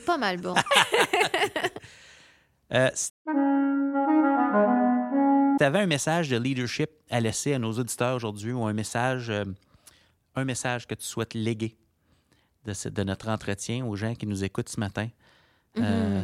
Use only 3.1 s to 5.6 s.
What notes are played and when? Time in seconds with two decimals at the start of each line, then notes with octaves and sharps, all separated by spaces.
3.26 D#4
3.33 C#4
3.92 C#4
4.06 D#4
4.21 C#4
4.37 B3
4.51 G#3
4.65 B3
5.10 C#4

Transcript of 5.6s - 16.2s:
tu avais un message de leadership à laisser à nos auditeurs aujourd'hui ou un message, un message que tu souhaites léguer de, ce- de notre entretien aux gens qui nous écoutent ce matin, euh,